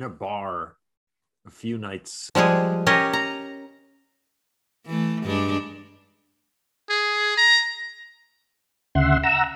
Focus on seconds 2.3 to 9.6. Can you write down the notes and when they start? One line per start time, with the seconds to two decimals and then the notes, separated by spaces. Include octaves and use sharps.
2.35 F3 G3 G#3 G#4
2.86 C#4 G4 A#4 C#5 D#5
3.13 A#5
4.86 E3 A3
5.24 G2 G#3 D4
6.90 G#4
7.37 A#5
8.95 D2 C#3 E5 F#5 C6
9.23 F#5 A#5 E6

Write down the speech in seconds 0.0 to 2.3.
a bar a few nights